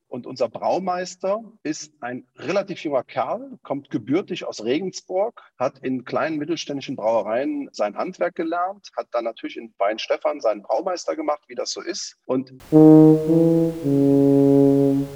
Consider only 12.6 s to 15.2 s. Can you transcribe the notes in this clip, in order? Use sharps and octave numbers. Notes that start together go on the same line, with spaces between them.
D#3
E3
C#3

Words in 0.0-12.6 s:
Und unser Braumeister ist ein relativ junger Kerl, kommt gebürtig aus Regensburg, hat in kleinen mittelständischen Brauereien sein Handwerk gelernt, hat dann natürlich in Wein Stefan seinen Braumeister gemacht, wie das so ist. Und